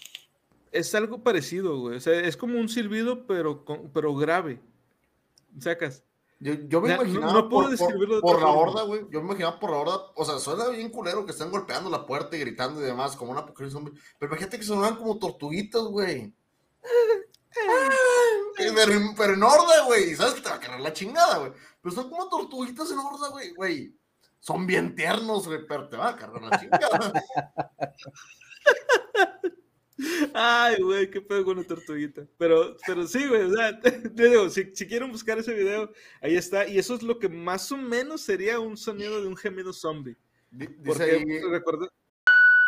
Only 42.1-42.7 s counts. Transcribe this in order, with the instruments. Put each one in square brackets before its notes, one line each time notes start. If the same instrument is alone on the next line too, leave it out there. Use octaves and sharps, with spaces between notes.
[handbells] F#6